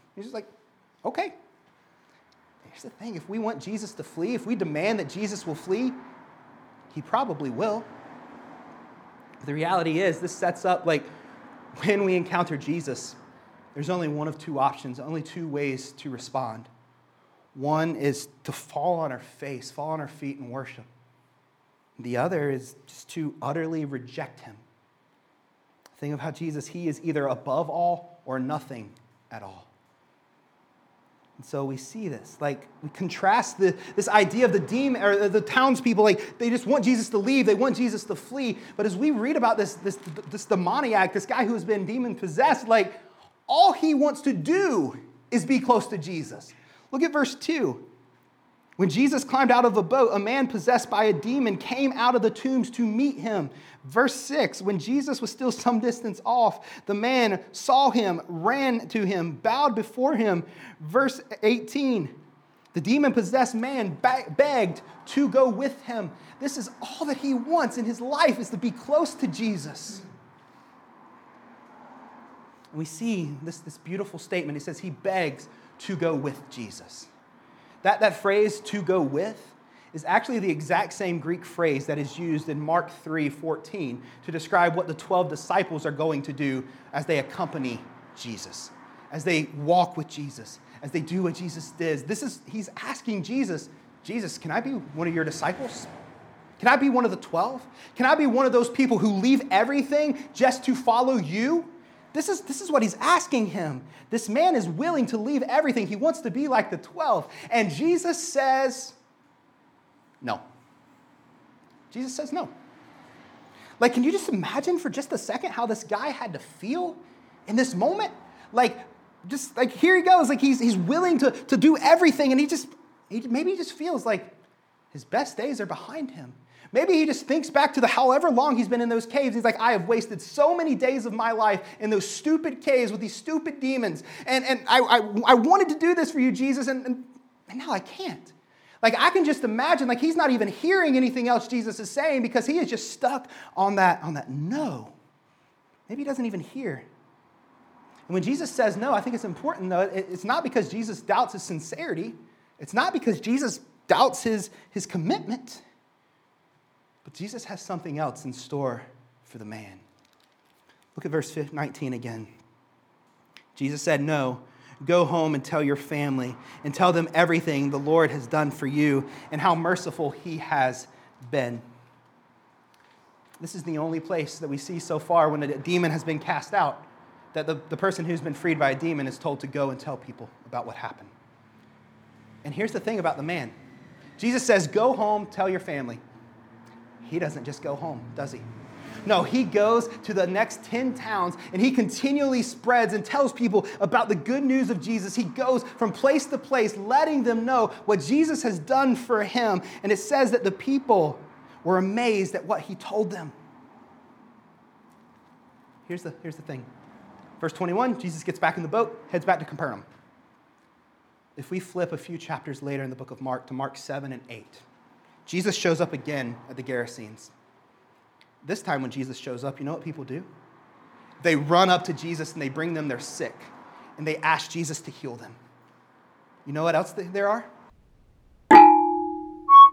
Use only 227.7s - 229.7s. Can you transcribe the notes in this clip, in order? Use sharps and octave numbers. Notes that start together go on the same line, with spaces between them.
D#4 F4 G#5
C#6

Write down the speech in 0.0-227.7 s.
He's just like, okay. Here's the thing if we want Jesus to flee, if we demand that Jesus will flee, he probably will. The reality is, this sets up like when we encounter Jesus, there's only one of two options, only two ways to respond. One is to fall on our face, fall on our feet and worship. The other is just to utterly reject him. Think of how Jesus, he is either above all or nothing at all. And so we see this. Like, we contrast the, this idea of the demon or the townspeople, like, they just want Jesus to leave, they want Jesus to flee. But as we read about this, this, this demoniac, this guy who has been demon possessed, like, all he wants to do is be close to Jesus. Look at verse 2. When Jesus climbed out of a boat, a man possessed by a demon came out of the tombs to meet him. Verse 6 When Jesus was still some distance off, the man saw him, ran to him, bowed before him. Verse 18 The demon possessed man begged to go with him. This is all that he wants in his life is to be close to Jesus. We see this, this beautiful statement. He says he begs to go with Jesus. That, that phrase, to go with, is actually the exact same Greek phrase that is used in Mark 3 14 to describe what the 12 disciples are going to do as they accompany Jesus, as they walk with Jesus, as they do what Jesus does. This is, he's asking Jesus, Jesus, can I be one of your disciples? Can I be one of the 12? Can I be one of those people who leave everything just to follow you? This is, this is what he's asking him. This man is willing to leave everything. He wants to be like the 12. And Jesus says, no. Jesus says no. Like, can you just imagine for just a second how this guy had to feel in this moment? Like, just like here he goes, like he's, he's willing to, to do everything, and he just, he, maybe he just feels like his best days are behind him. Maybe he just thinks back to the however long he's been in those caves. He's like, I have wasted so many days of my life in those stupid caves with these stupid demons. And, and I, I, I wanted to do this for you, Jesus, and, and, and now I can't. Like, I can just imagine, like, he's not even hearing anything else Jesus is saying because he is just stuck on that, on that no. Maybe he doesn't even hear. And when Jesus says no, I think it's important, though, it's not because Jesus doubts his sincerity, it's not because Jesus doubts his, his commitment. But Jesus has something else in store for the man. Look at verse 19 again. Jesus said, No, go home and tell your family and tell them everything the Lord has done for you and how merciful he has been. This is the only place that we see so far when a demon has been cast out that the, the person who's been freed by a demon is told to go and tell people about what happened. And here's the thing about the man Jesus says, Go home, tell your family. He doesn't just go home, does he? No, he goes to the next 10 towns and he continually spreads and tells people about the good news of Jesus. He goes from place to place, letting them know what Jesus has done for him. And it says that the people were amazed at what he told them. Here's the, here's the thing. Verse 21 Jesus gets back in the boat, heads back to Capernaum. If we flip a few chapters later in the book of Mark to Mark 7 and 8, Jesus shows up again at the Gerasenes. This time, when Jesus shows up, you know what people do? They run up to Jesus and they bring them their sick and they ask Jesus to heal them. You know what else there are?